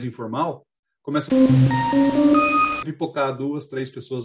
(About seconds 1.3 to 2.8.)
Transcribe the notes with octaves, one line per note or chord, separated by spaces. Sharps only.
C4
C3
A#5
C#4
D4
D#6